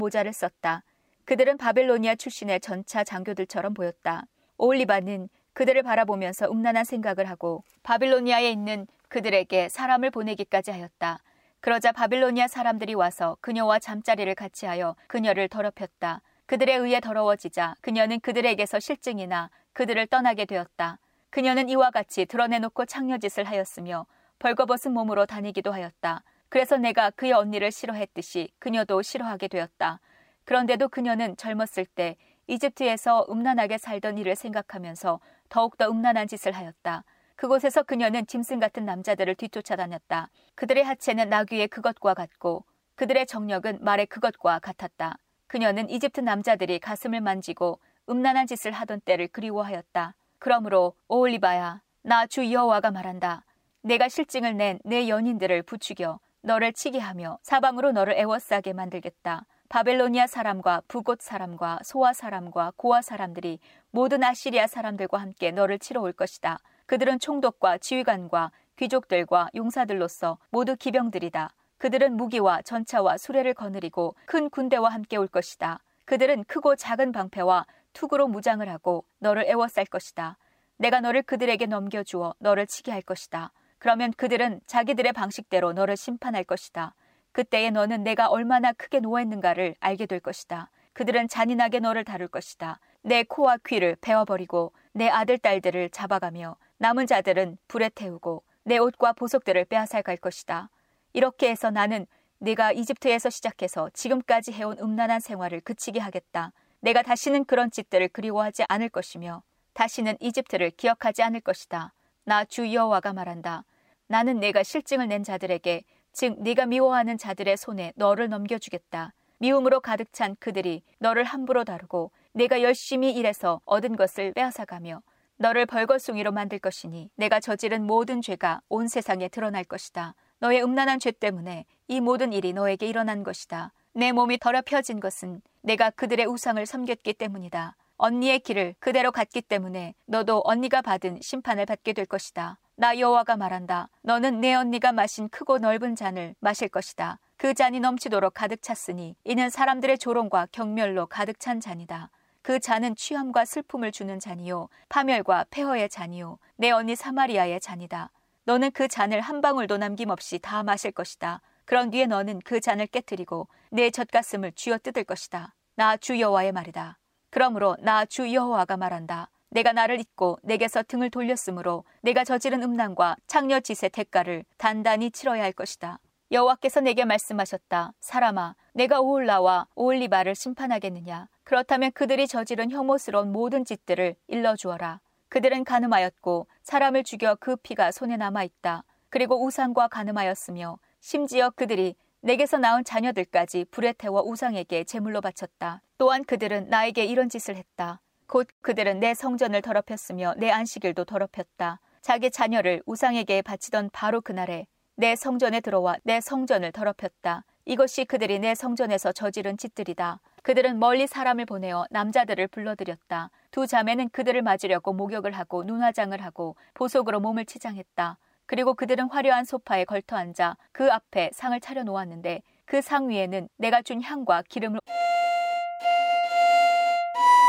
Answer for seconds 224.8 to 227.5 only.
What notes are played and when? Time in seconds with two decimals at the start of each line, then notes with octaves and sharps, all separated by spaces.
224.91 F5
225.82 F5
226.27 F5
227.18 B5